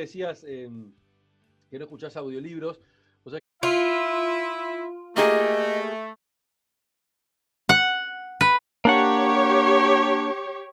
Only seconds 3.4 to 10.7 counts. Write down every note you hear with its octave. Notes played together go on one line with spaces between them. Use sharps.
E4 F4 E5
A3 A#3 G4 G#4 D#5
F#5
B4
A#3 D4 G4 C#5 F#5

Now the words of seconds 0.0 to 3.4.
decías, eh, que no escuchás audiolibros, o sea